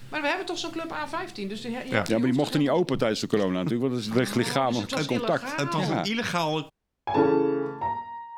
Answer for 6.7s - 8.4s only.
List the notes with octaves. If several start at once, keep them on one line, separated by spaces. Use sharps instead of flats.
G#5
C#3 E3 A3 C#4 A5
A#5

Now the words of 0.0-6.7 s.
Maar we hebben toch zo'n club A15. Dus die, Ja. Ja, maar die mochten niet open tijdens de corona natuurlijk, want dat is direct lichamelijk dus contact. illegaal. Het was Ja. een illegaal...